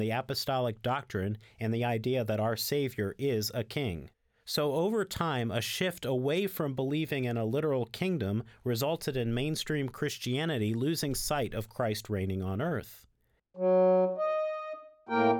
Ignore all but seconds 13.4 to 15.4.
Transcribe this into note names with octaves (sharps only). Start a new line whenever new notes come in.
F#3
D#5
A2 A#3 A#4 G5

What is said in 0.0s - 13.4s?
the apostolic doctrine and the idea that our Savior is a king. So, over time, a shift away from believing in a literal kingdom resulted in mainstream Christianity losing sight of Christ reigning on earth.